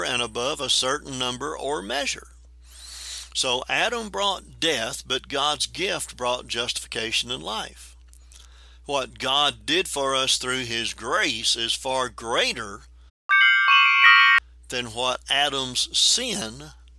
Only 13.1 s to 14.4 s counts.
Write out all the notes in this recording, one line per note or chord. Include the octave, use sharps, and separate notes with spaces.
D6 G6 C#7
F6 G6 C7 F#7
C#6 D#7 E7 F#7
D7
D#6 F6 A#6 B6 D7
C#7 D#7 F#7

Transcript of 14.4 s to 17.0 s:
than what Adam's sin